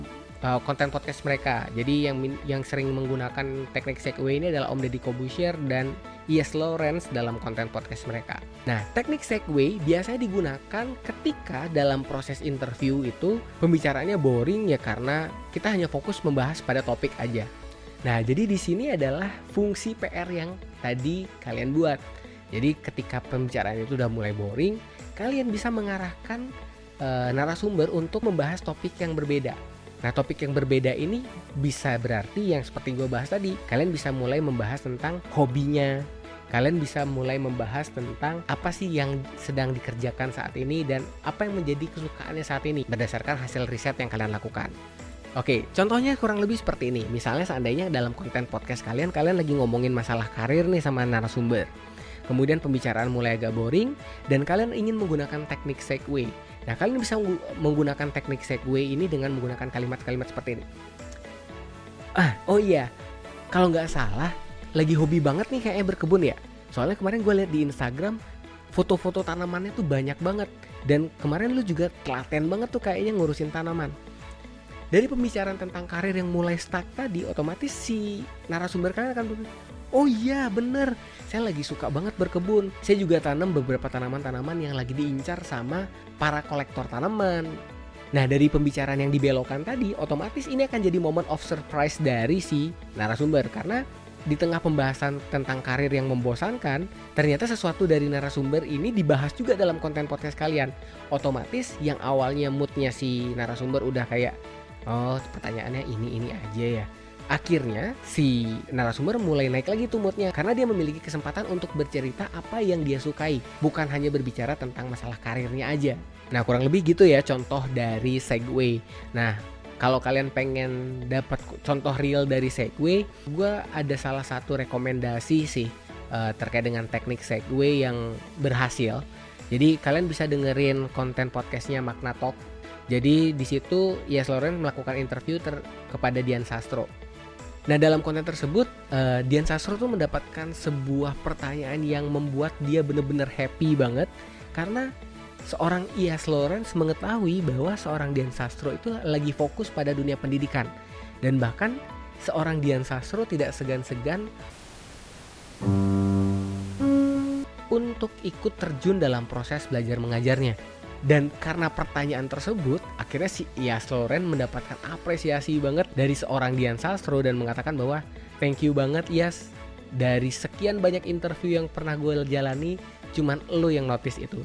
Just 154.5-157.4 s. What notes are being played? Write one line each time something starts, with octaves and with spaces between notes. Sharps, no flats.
G2
C#4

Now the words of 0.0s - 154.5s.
uh, konten podcast mereka. Jadi yang yang sering menggunakan teknik segue ini adalah Om Deddy Kobusier dan Yes Lawrence dalam konten podcast mereka. Nah, teknik segue biasanya digunakan ketika dalam proses interview itu pembicaraannya boring ya karena kita hanya fokus membahas pada topik aja. Nah, jadi di sini adalah fungsi PR yang tadi kalian buat. Jadi ketika pembicaraan itu udah mulai boring, kalian bisa mengarahkan e, narasumber untuk membahas topik yang berbeda. Nah, topik yang berbeda ini bisa berarti yang seperti gue bahas tadi, kalian bisa mulai membahas tentang hobinya, kalian bisa mulai membahas tentang apa sih yang sedang dikerjakan saat ini dan apa yang menjadi kesukaannya saat ini berdasarkan hasil riset yang kalian lakukan. Oke, contohnya kurang lebih seperti ini. Misalnya seandainya dalam konten podcast kalian, kalian lagi ngomongin masalah karir nih sama narasumber. Kemudian pembicaraan mulai agak boring dan kalian ingin menggunakan teknik segue. Nah, kalian bisa menggunakan teknik segue ini dengan menggunakan kalimat-kalimat seperti ini. Ah, oh iya. Kalau nggak salah, lagi hobi banget nih kayaknya berkebun ya. Soalnya kemarin gue lihat di Instagram foto-foto tanamannya tuh banyak banget. Dan kemarin lu juga telaten banget tuh kayaknya ngurusin tanaman. Dari pembicaraan tentang karir yang mulai stuck tadi, otomatis si narasumber kalian akan berpikir, oh iya bener, saya lagi suka banget berkebun. Saya juga tanam beberapa tanaman-tanaman yang lagi diincar sama para kolektor tanaman. Nah dari pembicaraan yang dibelokkan tadi, otomatis ini akan jadi momen of surprise dari si narasumber karena di tengah pembahasan tentang karir yang membosankan, ternyata sesuatu dari narasumber ini dibahas juga dalam konten podcast kalian. Otomatis yang awalnya moodnya si narasumber udah kayak, oh pertanyaannya ini ini aja ya. Akhirnya si narasumber mulai naik lagi tuh moodnya karena dia memiliki kesempatan untuk bercerita apa yang dia sukai, bukan hanya berbicara tentang masalah karirnya aja. Nah kurang lebih gitu ya contoh dari segue. Nah kalau kalian pengen dapat contoh real dari Segway, gue ada salah satu rekomendasi sih uh, terkait dengan teknik Segway yang berhasil. Jadi kalian bisa dengerin konten podcastnya Magna Talk. Jadi di situ Yes Loren melakukan interview ter kepada Dian Sastro. Nah dalam konten tersebut uh, Dian Sastro tuh mendapatkan sebuah pertanyaan yang membuat dia bener-bener happy banget karena seorang Ias Lawrence mengetahui bahwa seorang Dian Sastro itu lagi fokus pada dunia pendidikan dan bahkan seorang Dian Sastro tidak segan-segan